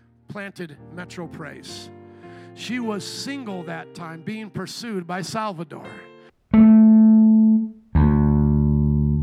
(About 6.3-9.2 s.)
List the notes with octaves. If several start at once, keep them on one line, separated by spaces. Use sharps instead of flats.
A3
D2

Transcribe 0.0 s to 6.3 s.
planted Metro Praise. She was single that time, being pursued by Salvador.